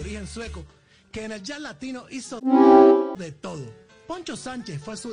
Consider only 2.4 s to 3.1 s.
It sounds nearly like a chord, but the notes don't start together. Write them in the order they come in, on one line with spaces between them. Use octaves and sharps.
C4 C#4 E4 G4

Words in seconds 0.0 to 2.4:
origen sueco, que en el jazz latino hizo